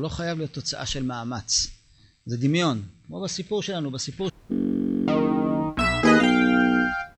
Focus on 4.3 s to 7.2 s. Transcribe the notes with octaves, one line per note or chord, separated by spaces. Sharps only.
F#1
D#3
B1 E5 E7
D#2 G#4 B4 D#5
B1 F5 G5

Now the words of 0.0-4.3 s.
לא חייב להיות תוצאה של מאמץ. זה דמיון. כמו בסיפור שלנו, בסיפור